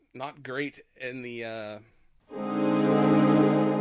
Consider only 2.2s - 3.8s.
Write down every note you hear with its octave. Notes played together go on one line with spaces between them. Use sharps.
D3 G#3 C4 D#4 G#4